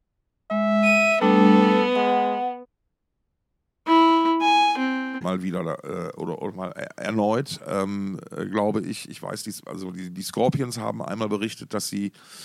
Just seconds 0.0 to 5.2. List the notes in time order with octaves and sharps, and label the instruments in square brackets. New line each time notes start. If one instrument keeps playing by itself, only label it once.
[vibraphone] G#3 [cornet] E5
[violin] D#7
[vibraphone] G3 A3 D4 [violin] B3 [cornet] A4
[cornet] G#3 [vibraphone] F#5
[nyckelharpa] E4
G#5
C4